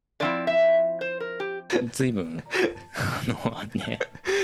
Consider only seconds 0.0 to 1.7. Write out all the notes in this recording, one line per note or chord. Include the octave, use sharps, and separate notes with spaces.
D3 F3 C4 E4 D5
E5
C5
A#4
G4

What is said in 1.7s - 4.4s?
随分あのね